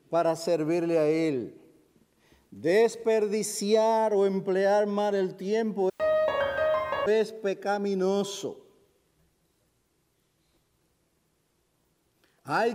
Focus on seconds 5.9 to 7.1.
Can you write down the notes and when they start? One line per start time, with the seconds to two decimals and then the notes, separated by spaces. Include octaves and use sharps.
6.00 D#5
6.28 C#5
6.41 G6
6.58 D#5
6.74 C6
6.92 C#5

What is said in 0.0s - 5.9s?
para servirle a Él. Desperdiciar o emplear mal el tiempo